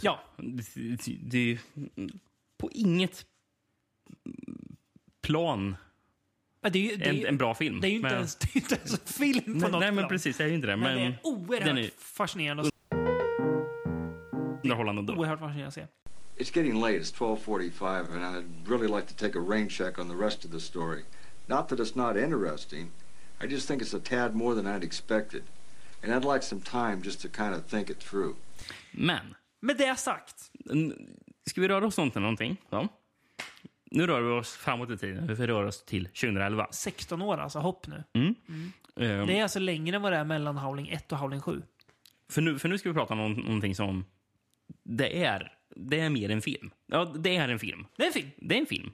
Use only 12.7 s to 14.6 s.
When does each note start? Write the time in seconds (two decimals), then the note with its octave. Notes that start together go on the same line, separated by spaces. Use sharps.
12.92 E2 A#4
13.06 B4
13.20 A#4
13.39 C3 D#3
13.85 E2
14.33 C3 D#3